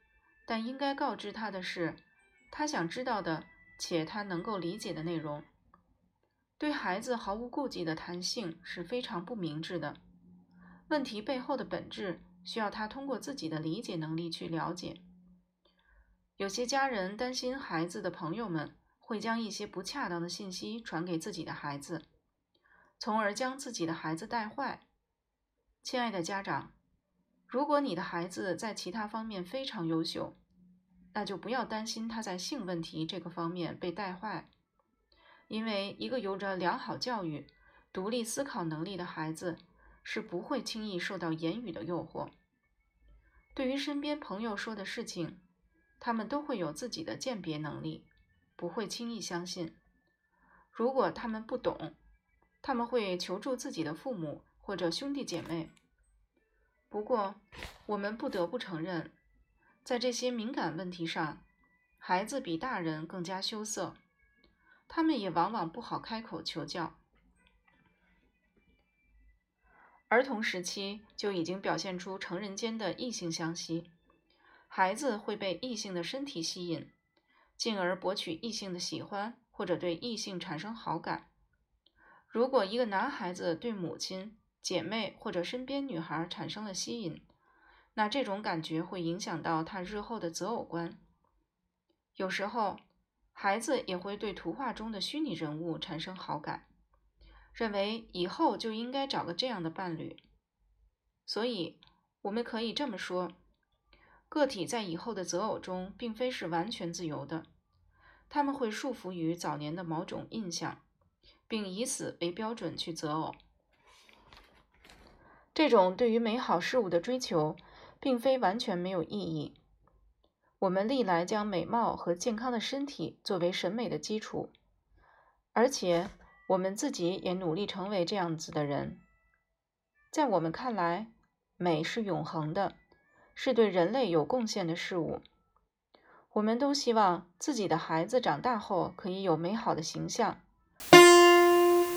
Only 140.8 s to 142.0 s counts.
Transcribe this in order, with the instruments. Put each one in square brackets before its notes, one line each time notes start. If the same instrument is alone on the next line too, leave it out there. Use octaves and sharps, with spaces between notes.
[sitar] F4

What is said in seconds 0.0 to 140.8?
但应该告知他的是他想知道的且他能够理解的内容。对孩子毫无顾忌的谈性是非常不明智的。问题背后的本质需要他通过自己的理解能力去了解。有些家人担心孩子的朋友们会将一些不恰当的信息传给自己的孩子，从而将自己的孩子带坏。亲爱的家长，如果你的孩子在其他方面非常优秀，那就不要担心他在性问题这个方面被带坏，因为一个有着良好教育、独立思考能力的孩子是不会轻易受到言语的诱惑。对于身边朋友说的事情，他们都会有自己的鉴别能力，不会轻易相信。如果他们不懂，他们会求助自己的父母或者兄弟姐妹。不过，我们不得不承认，在这些敏感问题上，孩子比大人更加羞涩，他们也往往不好开口求教。儿童时期就已经表现出成人间的异性相吸。孩子会被异性的身体吸引，进而博取异性的喜欢，或者对异性产生好感。如果一个男孩子对母亲、姐妹或者身边女孩产生了吸引，那这种感觉会影响到他日后的择偶观。有时候，孩子也会对图画中的虚拟人物产生好感，认为以后就应该找个这样的伴侣。所以，我们可以这么说。个体在以后的择偶中，并非是完全自由的，他们会束缚于早年的某种印象，并以此为标准去择偶。这种对于美好事物的追求，并非完全没有意义。我们历来将美貌和健康的身体作为审美的基础，而且我们自己也努力成为这样子的人。在我们看来，美是永恒的。是对人类有贡献的事物。我们都希望自己的孩子长大后可以有美好的形象，